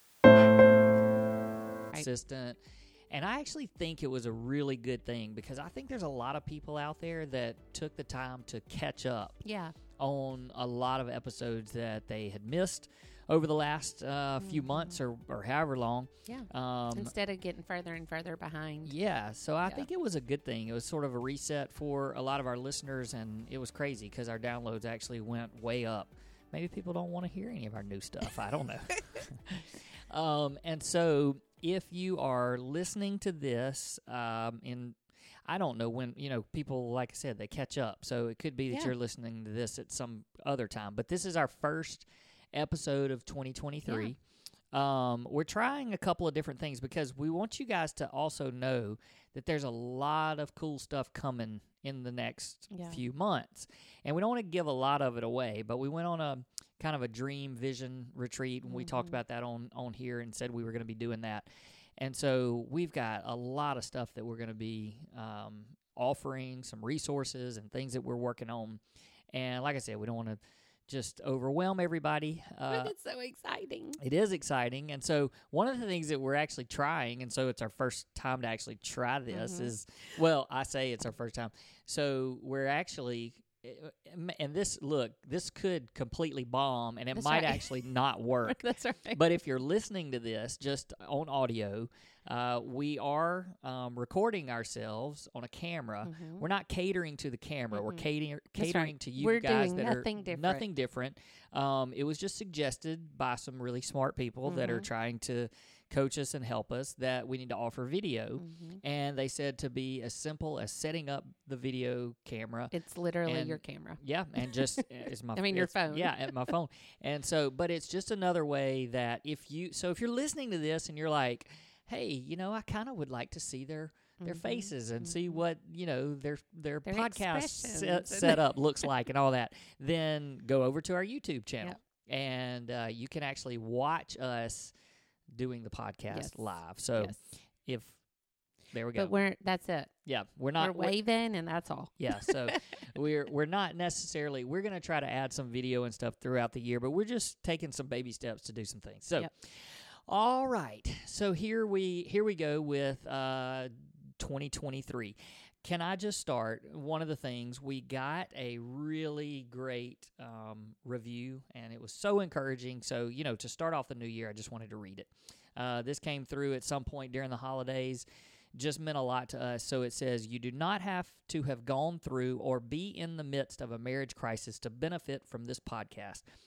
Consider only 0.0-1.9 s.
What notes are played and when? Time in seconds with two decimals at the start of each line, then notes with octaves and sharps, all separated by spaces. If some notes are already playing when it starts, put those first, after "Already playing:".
0.24 A2 A3 C5
0.59 C5